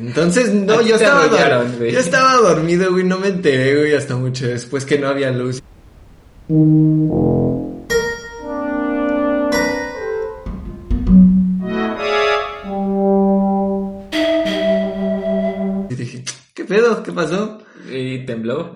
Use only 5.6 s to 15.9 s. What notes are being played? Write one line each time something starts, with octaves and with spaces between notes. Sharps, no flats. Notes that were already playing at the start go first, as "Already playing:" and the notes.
D#3
F1
A#4 A#5
A#3 C4 D4
B4 A#5
G4 A4 C5
G#3
F4
B3
F#3
B2 A3 E4 F#4 D#5
G#4 C#5 D5 E5 F5 D#6
G3
D#4 E5
G3 E5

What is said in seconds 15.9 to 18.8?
y dije, ¿Qué pedo? ¿Qué pasó? Y tembló.